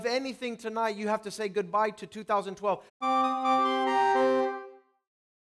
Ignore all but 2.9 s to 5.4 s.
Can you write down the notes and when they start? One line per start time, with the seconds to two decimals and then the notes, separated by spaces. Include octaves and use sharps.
3.02 C4 D6
3.24 D#6
3.30 C4
3.44 D6
3.58 G4
3.65 C6
3.86 G4 A#5
4.14 C4 C5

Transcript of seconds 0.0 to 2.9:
anything tonight, you have to say goodbye to 2012,